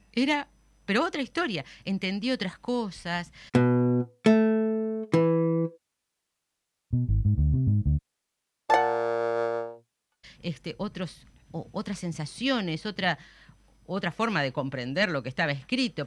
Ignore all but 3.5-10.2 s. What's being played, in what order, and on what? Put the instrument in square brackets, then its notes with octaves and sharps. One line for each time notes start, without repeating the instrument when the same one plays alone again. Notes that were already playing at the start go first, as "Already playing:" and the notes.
[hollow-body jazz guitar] B2
A3
E3
[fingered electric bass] B2
G#1
G#2
D2
C3
G#2
D2
[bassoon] A#2 [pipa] F#5 A5